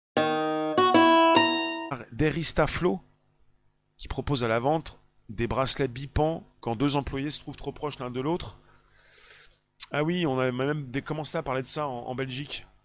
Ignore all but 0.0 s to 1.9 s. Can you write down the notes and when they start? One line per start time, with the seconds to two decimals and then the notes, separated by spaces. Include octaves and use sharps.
0.17 D#3
0.78 F#4
0.94 E4
1.36 A#5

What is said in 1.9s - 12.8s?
d'Eristaflow qui propose à la vente des bracelets bipants quand deux employés se trouvent trop proches l'un de l'autre. Ah oui, on a même commencé à parler de ça en, Belgique.